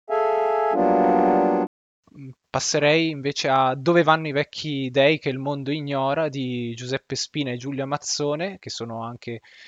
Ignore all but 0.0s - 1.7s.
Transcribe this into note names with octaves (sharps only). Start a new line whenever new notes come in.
G#4 A4 E5 F5 G#5
F#3 G3 A#3 B3 D4 F4